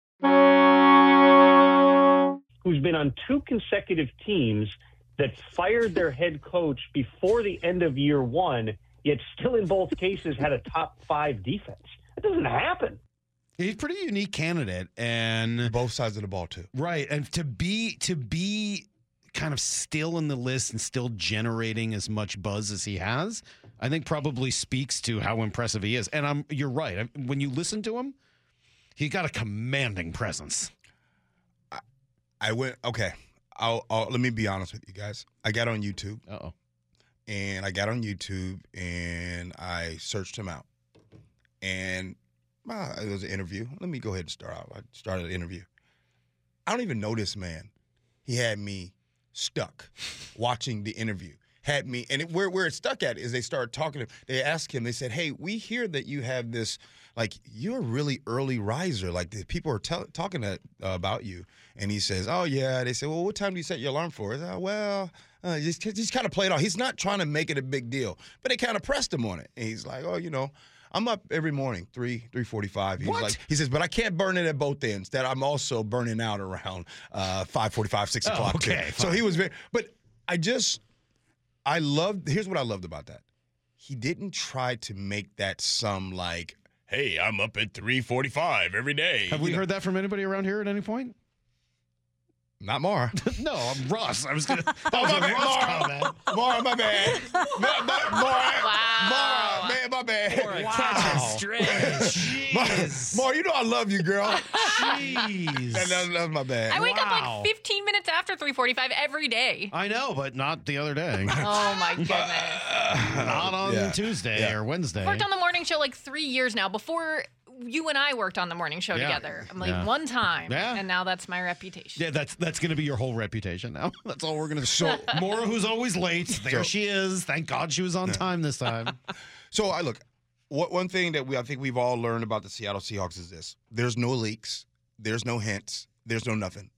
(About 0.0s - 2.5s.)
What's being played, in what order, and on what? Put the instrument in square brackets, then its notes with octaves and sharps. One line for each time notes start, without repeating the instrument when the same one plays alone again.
[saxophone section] F#3 C#4